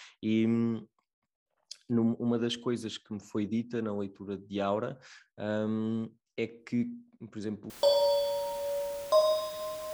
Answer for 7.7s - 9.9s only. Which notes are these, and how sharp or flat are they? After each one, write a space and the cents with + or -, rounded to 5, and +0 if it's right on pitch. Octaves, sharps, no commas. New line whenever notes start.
C#5 +45 A#5 +0
D#5 +0 C6 +0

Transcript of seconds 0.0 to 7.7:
E uma das coisas que me foi dita na leitura de Aura um, é que, por exemplo,